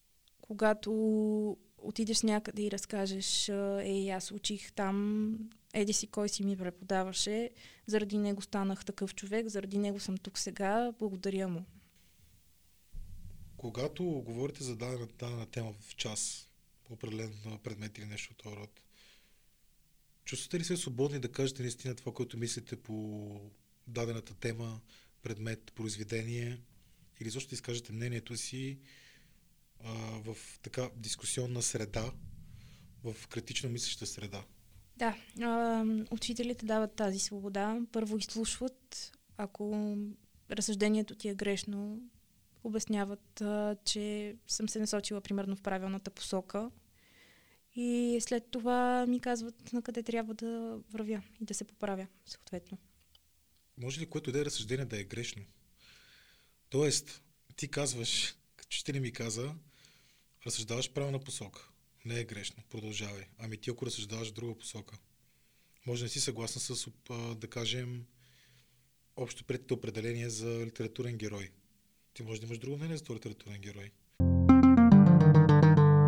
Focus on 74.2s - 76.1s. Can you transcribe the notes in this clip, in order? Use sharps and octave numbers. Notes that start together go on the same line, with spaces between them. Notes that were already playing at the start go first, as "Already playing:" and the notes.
Already playing: F2 C3
C4
C4
A#3
G2 D3 G3
F3
D#3
D#3
D3
D#3
D3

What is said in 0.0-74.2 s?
когато отидеш някъде и разкажеш, ей, аз учих там, еди си кой си ми преподаваше, заради него станах такъв човек, заради него съм тук сега, благодаря му. Когато говорите за дадена, дадена тема в час, по определен предмет или нещо от този род, чувствате ли се свободни да кажете наистина това, което мислите по дадената тема, предмет, произведение, или защо да изкажете мнението си а, в така дискусионна среда, в критично мислеща среда? Да, а, учителите дават тази свобода. Първо изслушват, ако разсъждението ти е грешно, обясняват, а, че съм се насочила примерно в правилната посока. И след това ми казват на къде трябва да вървя и да се поправя, съответно. Може ли което да е разсъждение да е грешно? Тоест, ти казваш, като че ли ми каза, разсъждаваш правилна посока. Не е грешно. Продължавай. Ами ти ако разсъждаваш друга посока. Може да не си съгласна с, да кажем, общо предите определение за литературен герой. Ти може да имаш друго мнение за литературен герой.